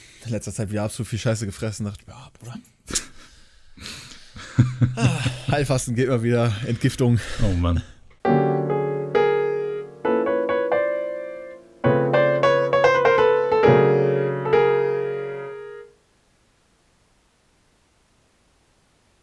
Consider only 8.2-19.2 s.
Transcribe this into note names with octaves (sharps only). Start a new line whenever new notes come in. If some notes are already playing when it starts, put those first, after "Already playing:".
D3 F#3 A#3 C#4 G4
G#4
G#4 A#4
F3 A#3 C#4 E4 A4 B4
B4 C#5
B4 C#5
C5 D5
C#3 F3 A3 C4 B4 C#5
C5 D5
B4 C#5
C#5
C5
B4
A#4 C5
A4 B4
A4
C#3 F#3 A3 D4 G#4 A#4
A4
G#4 A#4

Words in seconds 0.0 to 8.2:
in letzter Zeit wieder absolut viel Scheiße gefressen, dachte ich mir, ja, Bruder. ah, Heilfasten geht mal wieder, Entgiftung. Oh Mann.